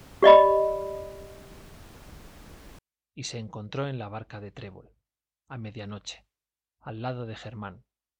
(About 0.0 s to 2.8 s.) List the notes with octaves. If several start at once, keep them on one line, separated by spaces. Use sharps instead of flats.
G4 D5 D#5 B5